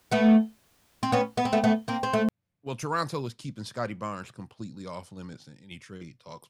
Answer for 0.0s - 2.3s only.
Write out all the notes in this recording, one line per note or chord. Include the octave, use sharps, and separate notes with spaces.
A3 B3
C4
B3 C#4
B3
C4
A3 B3
A3 B3
A#3 C4
C4
A3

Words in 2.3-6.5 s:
well, Toronto is keeping Scottie Barnes completely off limits in any trade talks.